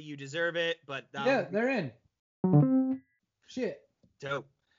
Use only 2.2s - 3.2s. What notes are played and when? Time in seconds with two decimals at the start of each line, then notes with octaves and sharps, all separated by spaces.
2.44 F#3
2.53 D3
2.62 C4